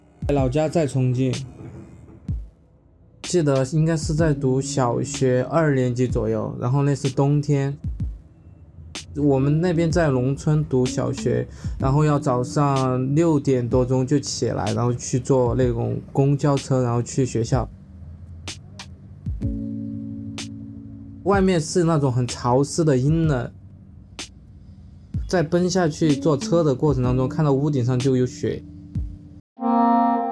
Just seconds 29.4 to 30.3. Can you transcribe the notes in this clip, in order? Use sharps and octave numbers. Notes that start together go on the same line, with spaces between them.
A#3 C4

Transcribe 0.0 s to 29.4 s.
老家在重庆，记得应该是在读小学二年级左右，然后那是冬天。我们那边在农村读小学，然后要早上六点多钟就起来，然后去坐那种公交车，然后去学校。外面是那种很潮湿的阴冷，在奔下去坐车的过程当中，看到屋顶上就有雪，